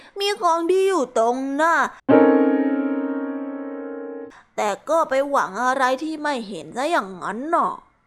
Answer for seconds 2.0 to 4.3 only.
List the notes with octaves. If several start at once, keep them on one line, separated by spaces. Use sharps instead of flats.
C4 C#4 D#4 A4 A#4 C#5